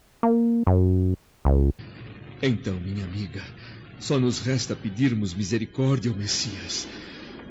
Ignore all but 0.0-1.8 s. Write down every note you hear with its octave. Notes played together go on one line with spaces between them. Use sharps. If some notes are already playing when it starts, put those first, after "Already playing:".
A#3
F#2
C#2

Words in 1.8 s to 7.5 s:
Então, minha amiga, só nos resta pedirmos misericórdia ao Messias.